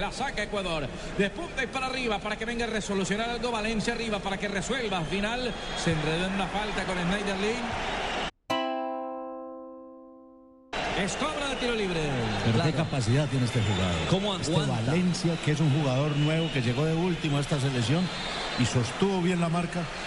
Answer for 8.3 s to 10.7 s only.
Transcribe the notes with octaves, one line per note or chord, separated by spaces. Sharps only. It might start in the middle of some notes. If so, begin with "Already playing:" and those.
C4 E4 B5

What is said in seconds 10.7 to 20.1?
Es cobra de tiro libre. Pero qué capacidad tiene este jugador. ¿Cómo Este? Valencia, que es un jugador nuevo que llegó de último a esta selección y sostuvo bien la marca.